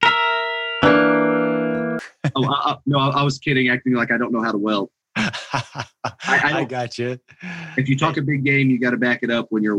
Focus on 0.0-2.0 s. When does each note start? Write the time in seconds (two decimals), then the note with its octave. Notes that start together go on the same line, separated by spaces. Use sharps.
0.03 A#4 E5
0.83 E3 A#3 D4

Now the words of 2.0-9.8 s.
oh, I, no, I was kidding, acting like I don't know how to weld. I, I, got you. If you talk a big game, you got to back it up when you're a